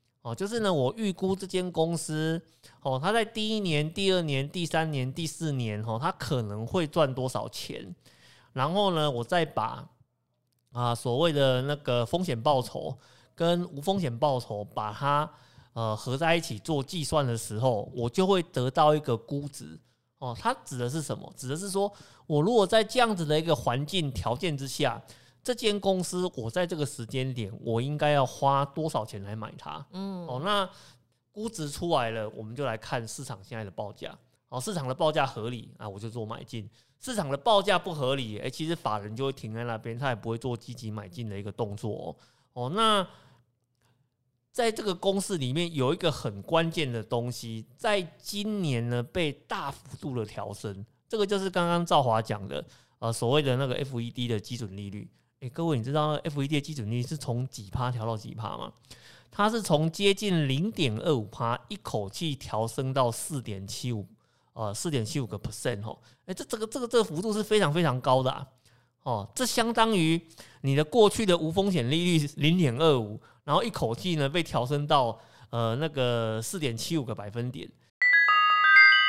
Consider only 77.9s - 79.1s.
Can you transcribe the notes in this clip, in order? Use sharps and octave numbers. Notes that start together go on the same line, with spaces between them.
B6
G#6
D#6
D#6
G6
C7
F#7